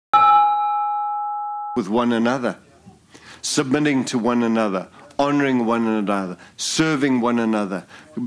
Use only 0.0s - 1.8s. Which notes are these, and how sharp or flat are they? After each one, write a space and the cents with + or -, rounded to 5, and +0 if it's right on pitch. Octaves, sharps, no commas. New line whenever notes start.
G#5 +0 E6 +0